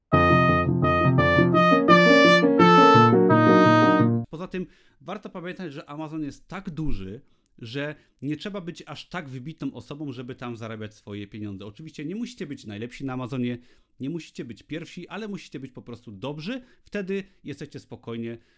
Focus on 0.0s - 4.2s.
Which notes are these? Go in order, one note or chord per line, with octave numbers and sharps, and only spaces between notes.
F2 D#5
C3 F3
F2
C3 F3
F2 D#5
C3 F3
F2 D5
C3 F3
F3 D#5
A#3 C#4
F3 D5
A#3 C#4
F3
A#3 C#4
F3 A4
A#3 C#4
A#2
F#3 A#3 D4 F#4
A#2 D#4
F#3 A#3 D4 F#4
A#2
F#3 A#3 D4 F#4
A#2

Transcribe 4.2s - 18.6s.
Poza tym warto pamiętać, że Amazon jest tak duży, że nie trzeba być aż tak wybitną osobą, żeby tam zarabiać swoje pieniądze. Oczywiście nie musicie być najlepsi na Amazonie, nie musicie być pierwsi, ale musicie być po prostu dobrzy. Wtedy jesteście spokojnie